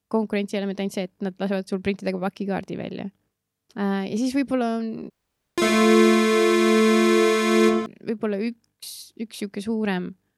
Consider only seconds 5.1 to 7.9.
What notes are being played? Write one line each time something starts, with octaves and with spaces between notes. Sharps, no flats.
A3 F4